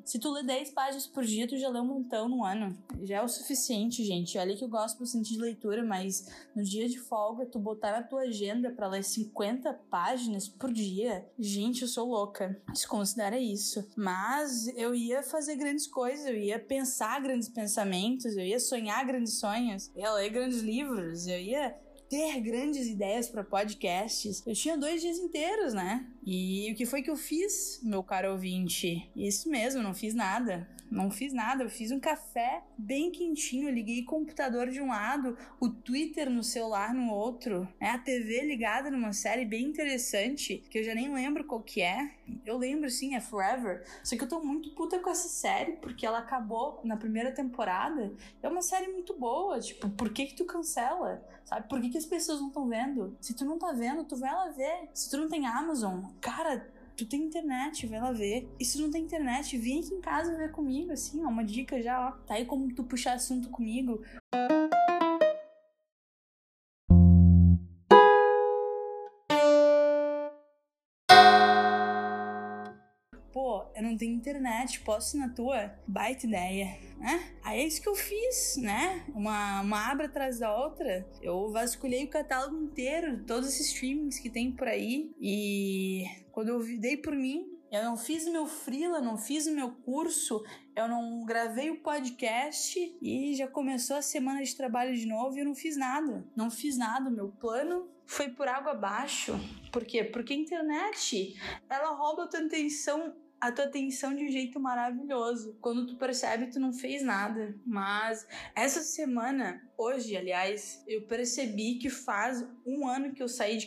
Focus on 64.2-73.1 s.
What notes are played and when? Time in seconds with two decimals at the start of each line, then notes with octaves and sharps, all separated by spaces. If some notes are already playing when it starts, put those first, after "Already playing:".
64.33 B3
64.49 D#4
64.72 F5
64.88 F4
65.01 E4
65.21 D#5
66.90 F2
67.91 G#4 B4
69.30 D4
71.09 G#2 F#4 C5